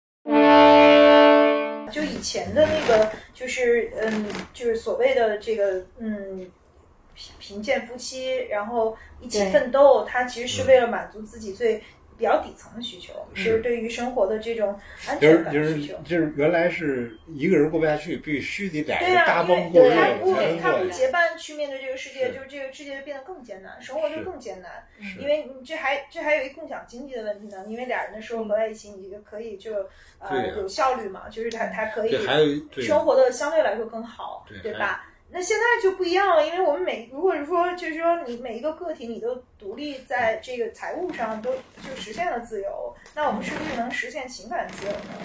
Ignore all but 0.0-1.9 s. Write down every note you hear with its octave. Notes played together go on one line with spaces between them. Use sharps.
A3 D4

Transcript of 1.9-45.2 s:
就以前的那个，就是嗯，就是所谓的这个嗯，贫贫贱夫妻，然后一起奋斗，他其实是为了满足自己最比较底层的需求，是就是对于生活的这种安全就是就是感需求。就是原来是一个人过不下去，必须得俩人搭帮过日他不子才能他不过去。结伴去面对这个世界，就是这个世界就变得更艰难，生活就更艰难。因为你这还这还有一共享经济的问题呢，因为俩人的时候合在一起，你就可以就呃有效率嘛，就是他他可以生活的相对来说更好，对还吧？那现在就不一样了，因为我们每如果是说，就是说你每一个个体你都独立在这个财务上都就实现了自由，那我们是不是能实现情感自由呢？